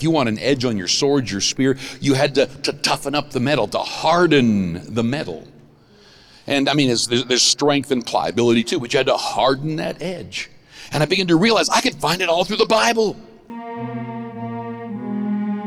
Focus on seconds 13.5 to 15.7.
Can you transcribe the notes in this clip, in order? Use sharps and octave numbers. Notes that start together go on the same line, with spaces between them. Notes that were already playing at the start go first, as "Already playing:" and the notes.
Already playing: A#3
B2
A#2 A#3
B2 G#3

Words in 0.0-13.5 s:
you want an edge on your sword, your spear, you had to, to toughen up the metal, to harden the metal. And I mean, there's, there's strength and pliability too, but you had to harden that edge. And I began to realize I could find it all through the Bible.